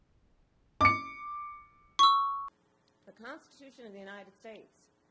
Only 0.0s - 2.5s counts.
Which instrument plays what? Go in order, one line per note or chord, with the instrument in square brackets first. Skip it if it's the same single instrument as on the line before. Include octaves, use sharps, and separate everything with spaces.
[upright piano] D6 C#7
[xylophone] C#6 E6